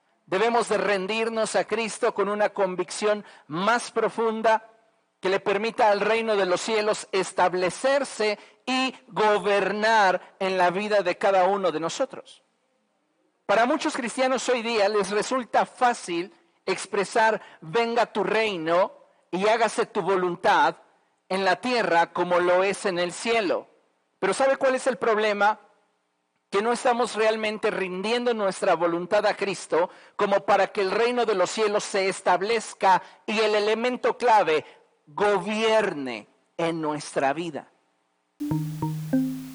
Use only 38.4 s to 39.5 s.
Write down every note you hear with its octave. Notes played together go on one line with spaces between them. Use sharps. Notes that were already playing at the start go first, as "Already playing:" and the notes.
Already playing: D4
D#3
D#3
C4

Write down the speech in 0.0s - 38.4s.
Debemos de rendirnos a Cristo con una convicción más profunda que le permita al reino de los cielos establecerse y gobernar en la vida de cada uno de nosotros. Para muchos cristianos hoy día les resulta fácil expresar venga tu reino y hágase tu voluntad en la tierra como lo es en el cielo. Pero ¿sabe cuál es el problema? Que no estamos realmente rindiendo nuestra voluntad a Cristo como para que el reino de los cielos se establezca y el elemento clave gobierne en nuestra vida.